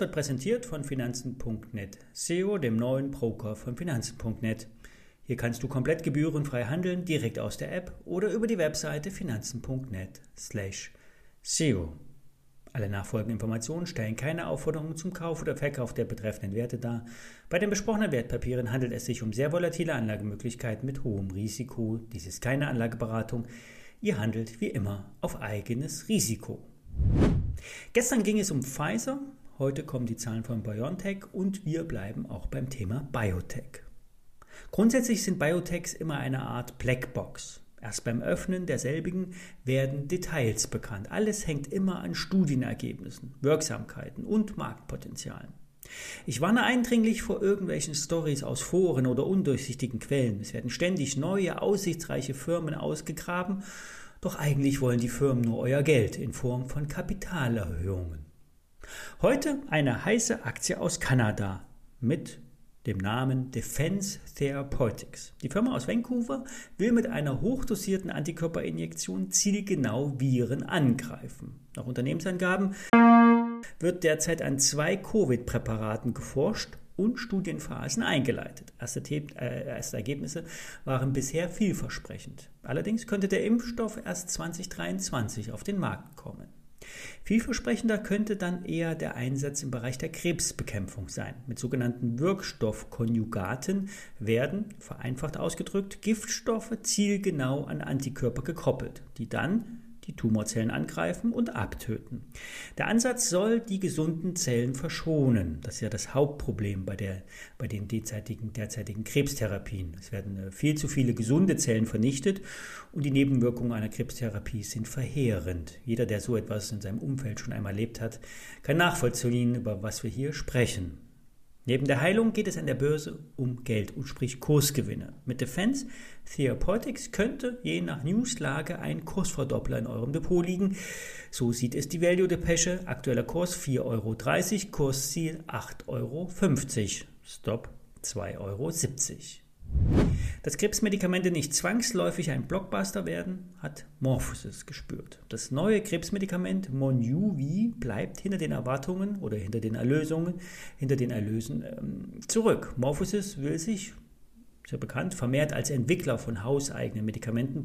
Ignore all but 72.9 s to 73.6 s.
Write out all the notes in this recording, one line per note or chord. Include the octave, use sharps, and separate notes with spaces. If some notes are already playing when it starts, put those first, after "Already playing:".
A#3